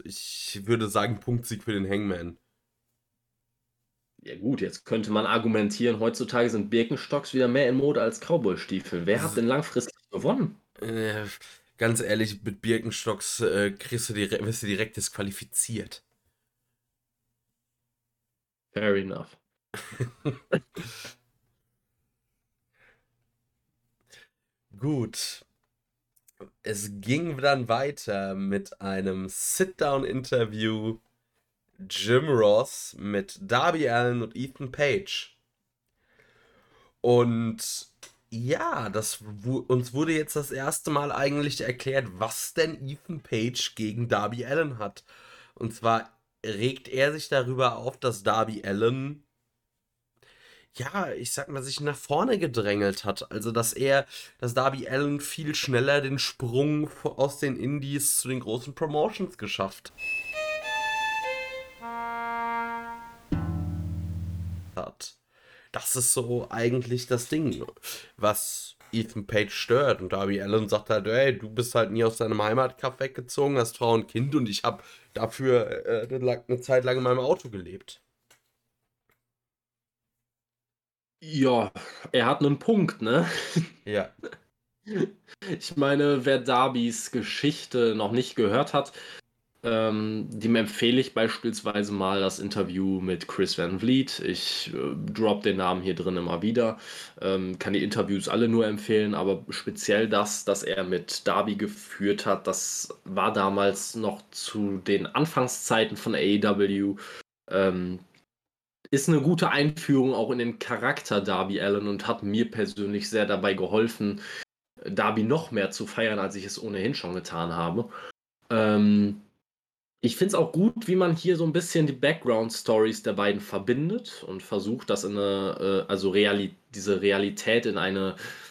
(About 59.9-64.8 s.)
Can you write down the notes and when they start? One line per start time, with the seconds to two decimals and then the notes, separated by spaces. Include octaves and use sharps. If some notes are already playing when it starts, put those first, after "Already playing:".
60.00 E7
60.35 D#5
60.63 A5
61.26 C5
61.82 A#3
63.32 F2 G#2 E3 D4